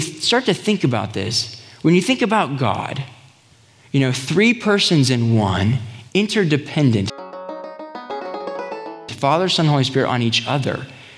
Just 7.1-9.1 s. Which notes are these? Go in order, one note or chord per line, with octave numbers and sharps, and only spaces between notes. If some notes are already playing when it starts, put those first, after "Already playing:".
Already playing: C#4 G#4
F#3
F#3
D#4
D#4
D#4
B3
C#4 G#4
F#3 F#4
G#4
F#3
C#5
F#3 B4
E3 A4
E3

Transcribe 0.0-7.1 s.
start to think about this, when you think about God, you know, three persons in one, interdependent,